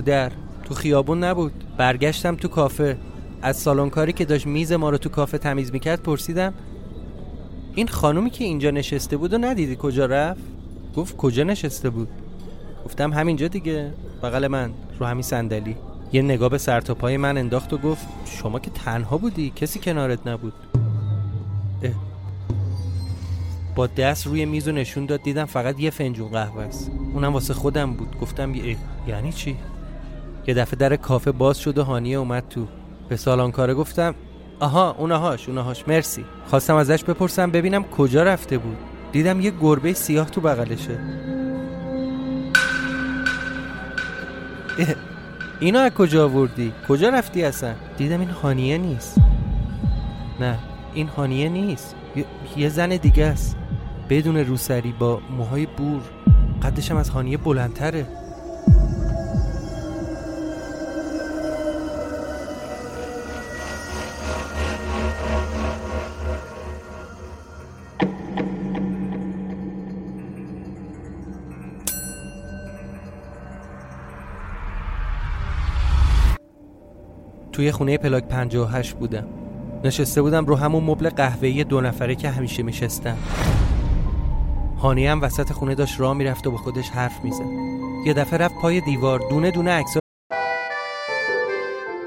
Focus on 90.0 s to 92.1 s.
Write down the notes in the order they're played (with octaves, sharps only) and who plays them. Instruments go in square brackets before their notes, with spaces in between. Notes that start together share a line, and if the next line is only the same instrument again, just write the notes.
[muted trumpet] B4 [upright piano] E5 G5
[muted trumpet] D5
[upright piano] A4 C5
G4 B4
[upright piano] G4 [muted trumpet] C5
[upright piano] F4 A4